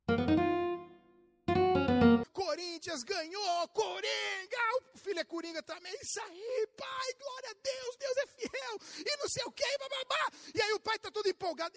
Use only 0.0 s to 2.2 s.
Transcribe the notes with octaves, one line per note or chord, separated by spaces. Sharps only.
A#3
B3
D#4
F4
F4
F#4
C#4
B3
A#3